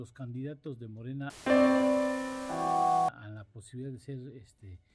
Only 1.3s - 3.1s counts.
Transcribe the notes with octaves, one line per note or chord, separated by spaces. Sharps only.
C4 B4 C#5 D5
E3 G3 F#4